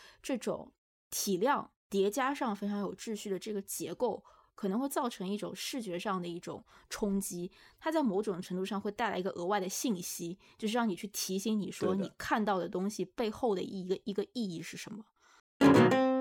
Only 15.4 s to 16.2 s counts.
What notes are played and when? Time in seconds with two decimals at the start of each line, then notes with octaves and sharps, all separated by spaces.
15.61 F2 D3 G3 C#4
15.74 B2 D#3 F#3 A3 A#3
15.91 C4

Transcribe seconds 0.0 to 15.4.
这种。体量叠加上非常有秩序的这个结构，可能会造成一种视觉上的一种冲击。它在某种程度上会带来一个额外的信息，就是让你去提醒你说你看到的东西背后的一个一个意义是什么。